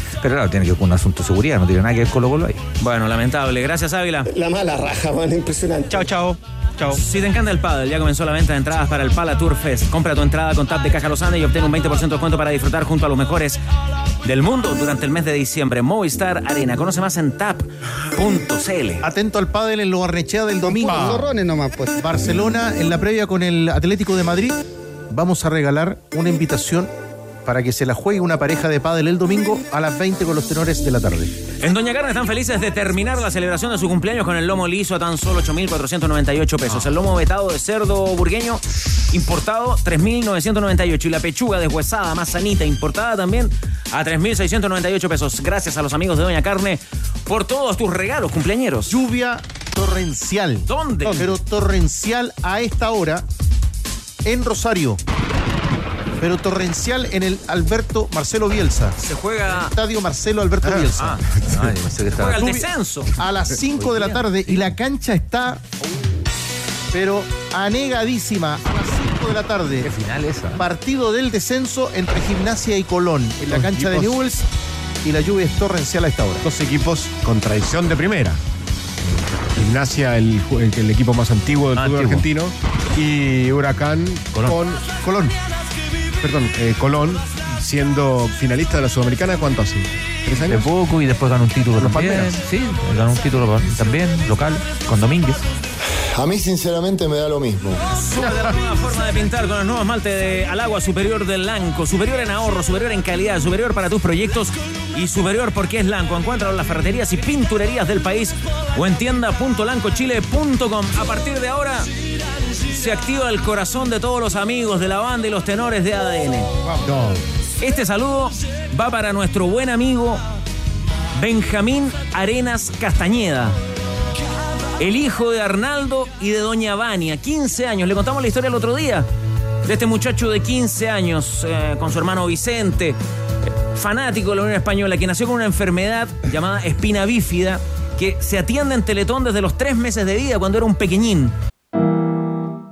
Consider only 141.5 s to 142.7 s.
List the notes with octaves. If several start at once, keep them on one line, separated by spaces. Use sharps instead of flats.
E3 G3 A#3 E4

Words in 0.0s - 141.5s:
pero claro, tiene que ver con un asunto de seguridad, no tiene nada que ver con Colo Colo ahí. Bueno, lamentable. Gracias, Ávila. La mala raja, man, impresionante. Chao, chao. Chao. Si te encanta el pádel, ya comenzó la venta de entradas para el Pala Tour Fest. Compra tu entrada con Tap de Caja Lozana y obtén un 20% de descuento para disfrutar junto a los mejores del mundo durante el mes de diciembre. Movistar Arena. Conoce más en tap.cl. Atento al pádel en lo Barnechea del domingo. Zorrones nomás, pues. Barcelona, en la previa con el Atlético de Madrid, vamos a regalar una invitación para que se la juegue una pareja de pádel el domingo a las 20 con los tenores de la tarde. En Doña Carne están felices de terminar la celebración de su cumpleaños con el lomo liso a tan solo 8.498 pesos. El lomo vetado de cerdo burgueño importado 3.998 y la pechuga deshuesada más sanita importada también a 3.698 pesos. Gracias a los amigos de Doña Carne por todos tus regalos cumpleañeros. Lluvia torrencial. ¿Dónde? Pero torrencial a esta hora en Rosario. Pero torrencial en el Alberto Marcelo Bielsa. Se juega. Estadio Marcelo Alberto Ah, Bielsa. ah. Ay, pensé que estaba- Juega el Lluvia descenso. A las 5 de la tarde y la cancha está, pero anegadísima. A las 5 de la tarde. Qué final esa. Partido del descenso entre Gimnasia y Colón en la cancha de. Newells y la lluvia es torrencial a esta hora. Dos equipos con tradición de primera. Gimnasia, el, ju- el, el equipo más antiguo del fútbol argentino. Y Huracán Colón. con Colón. Perdón, eh, Colón siendo finalista de la Sudamericana, ¿cuánto hace? ¿Tres De años? poco y después ganó un título Los también. Palmeras. Sí, ganó un título también, local, con Domínguez. A mí sinceramente me da lo mismo. De la nueva forma de pintar con los nuevos maltes de al agua superior del Lanco. Superior en ahorro, superior en calidad, superior para tus proyectos y superior porque es Lanco. Encuéntralo en las ferreterías y pinturerías del país o en tienda.lancochile.com. A partir de ahora se activa el corazón de todos los amigos de la banda y los tenores de ADN. Este saludo va para nuestro buen amigo Benjamín Arenas Castañeda. El hijo de Arnaldo y de Doña Vania, 15 años. Le contamos la historia el otro día de este muchacho de 15 años eh, con su hermano Vicente, fanático de la Unión Española, que nació con una enfermedad llamada espina bífida, que se atiende en Teletón desde los tres meses de vida, cuando era un pequeñín.